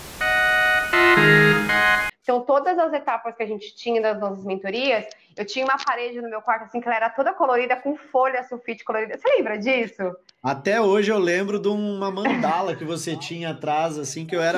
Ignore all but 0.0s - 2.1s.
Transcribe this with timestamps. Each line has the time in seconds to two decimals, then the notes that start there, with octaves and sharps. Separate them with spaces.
0.21 D#5 F#5
0.93 F4 D#5 E5 F#5 A5 C6
1.17 D#3 G#3 G#4 F5 A#5
1.69 D#5 F#5 G#5 C6